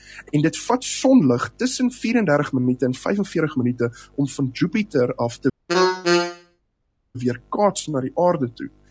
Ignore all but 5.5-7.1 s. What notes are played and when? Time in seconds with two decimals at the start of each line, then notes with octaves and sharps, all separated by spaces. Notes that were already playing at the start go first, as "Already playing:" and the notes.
5.70 F3
5.74 F#3
6.06 F3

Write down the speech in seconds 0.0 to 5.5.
En dit vat sonlig tussen 34 minute en 45 minute om van Jupiter af te